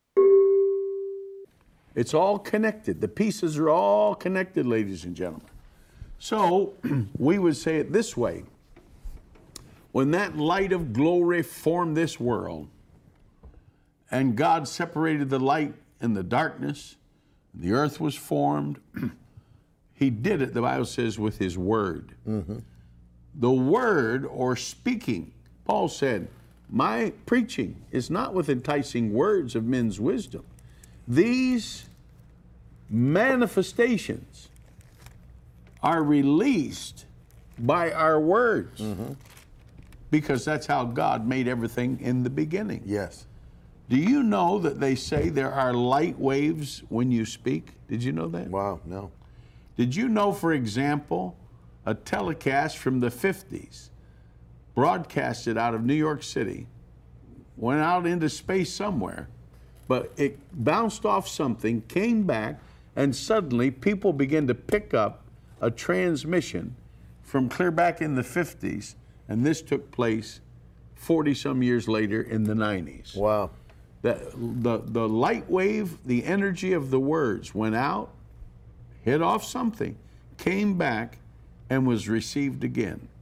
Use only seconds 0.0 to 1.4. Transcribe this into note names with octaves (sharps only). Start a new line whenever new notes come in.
G4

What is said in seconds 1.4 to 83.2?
It's all connected. The pieces are all connected, ladies and gentlemen. So we would say it this way when that light of glory formed this world, and God separated the light and the darkness, and the earth was formed. he did it, the Bible says, with His Word. Mm-hmm. The Word or speaking, Paul said, My preaching is not with enticing words of men's wisdom. These manifestations are released by our words mm-hmm. Because that's how God made everything in the beginning. Yes. Do you know that they say there are light waves when you speak? Did you know that? Wow. No. Did you know, for example, a telecast from the 50s, broadcasted out of New York City, went out into space somewhere, but it bounced off something, came back, and suddenly people began to pick up a transmission from clear back in the 50s, and this took place 40 some years later in the 90s. Wow. The, the, the light wave, the energy of the words went out, hit off something, came back, and was received again.